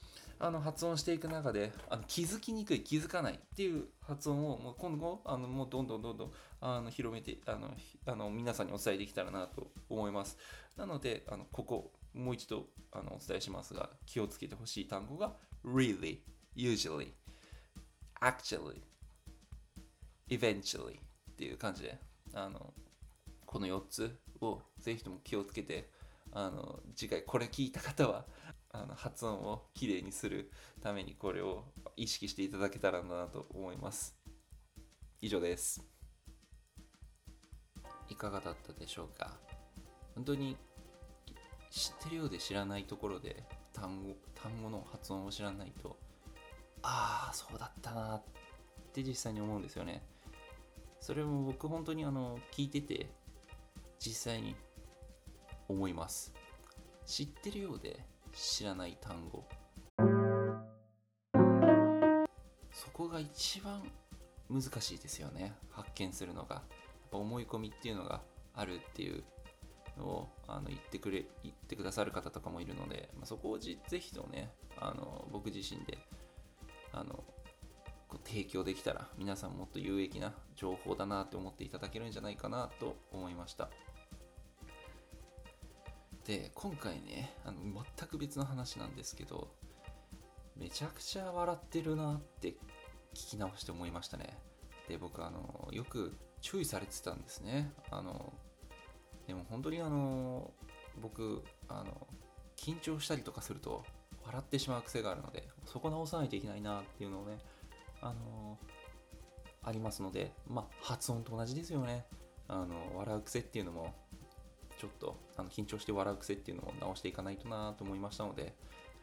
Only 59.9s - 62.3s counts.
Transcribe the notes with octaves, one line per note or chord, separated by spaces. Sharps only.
A2 G3
A2 F#3 C4
E4
D#4
D#4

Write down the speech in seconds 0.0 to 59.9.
あの発音していく中であの気づきにくい気づかないっていう発音をもう今後あのもうどんどんどんどんあの広めてあのあの皆さんにお伝えできたらなと思います。なのであのここもう一度あのお伝えしますが気をつけてほしい単語が really usually actually eventually っていう感じで あの この4つをぜひとも気をつけて あの次回これ聞いた方はあの発音をきれいにするためにこれを意識していただけたらなと思います。以上です。いかがだったでしょうか？本当に知ってるようで知らないところで単語単語の発音を知らないとああそうだったなって実際に思うんですよね。それも僕本当にあの聞いてて実際に思います。知ってるようで知らない単語。